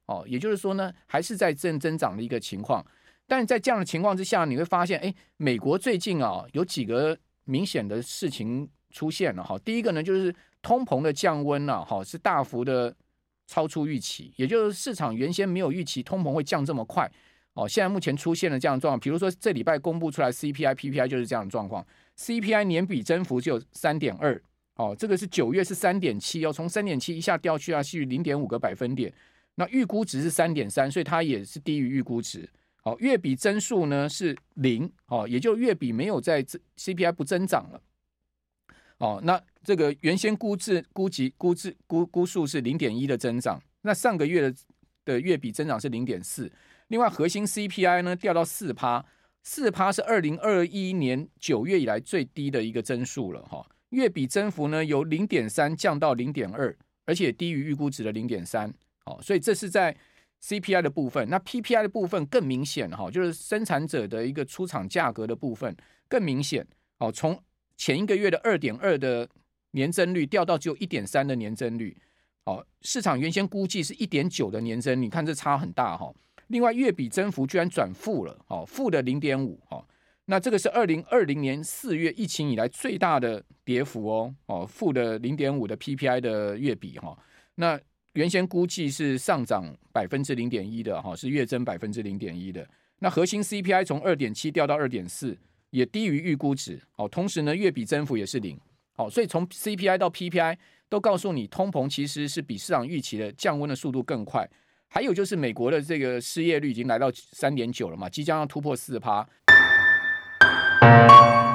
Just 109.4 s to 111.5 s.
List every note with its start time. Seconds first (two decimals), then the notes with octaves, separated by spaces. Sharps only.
109.48 A6
110.41 G6
110.82 A#2
111.09 C#6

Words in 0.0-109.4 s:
哦，也就是说呢，还是在正增长的一个情况，但在这样的情况之下，你会发现，哎，美国最近啊有几个明显的事情出现了哈。第一个呢，就是通膨的降温了哈，是大幅的超出预期，也就是市场原先没有预期通膨会降这么快哦。现在目前出现了这样的状况，比如说这礼拜公布出来 CPI、PPI 就是这样的状况，CPI 年比增幅就有三点二，哦，这个是九月是三点七哦，从三点七一下掉去啊，是零点五个百分点。那预估值是三点三，所以它也是低于预估值。好，月比增速呢是零，哦，也就月比没有在 CPI 不增长了。哦，那这个原先估值估计估值估估数是零点一的增长，那上个月的的月比增长是零点四。另外，核心 CPI 呢掉到四趴，四趴是二零二一年九月以来最低的一个增速了。哈，月比增幅呢由零点三降到零点二，而且低于预估值的零点三。哦，所以这是在 CPI 的部分，那 PPI 的部分更明显哈，就是生产者的一个出厂价格的部分 更明显。哦，从前一个月的二点二的年增率掉到只有一点三的年增率，哦，市场原先估计是一点九的年增，你看这差很大哈。另外月比增幅居然转负了，哦，负的零点五，哦，那这个是二零二零年四月疫情以来最大的跌幅哦，哦，负的零点五的 PPI 的月比哈。那原先估计是上涨百分之零点一的哈，是月增百分之零点一的。那核心 CPI 从二点七掉到二点四，也低于预估值哦。同时呢，月比增幅也是零，好，所以从 CPI 到 PPI 都告诉你，通膨其实是比市场预期的降温的速度更快。还有就是美国的这个失业率已经来到三点九了嘛，即将要突破四趴。